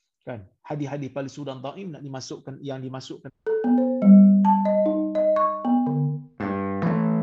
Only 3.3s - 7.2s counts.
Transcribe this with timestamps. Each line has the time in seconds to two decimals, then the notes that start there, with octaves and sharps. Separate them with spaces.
3.46 A4
3.64 B3
3.78 C5
4.02 G3
4.45 A5
4.65 D#5
4.86 D#4
5.15 D#5
5.36 C#6
5.65 B3
5.86 D3
6.40 G2
6.83 E3 A3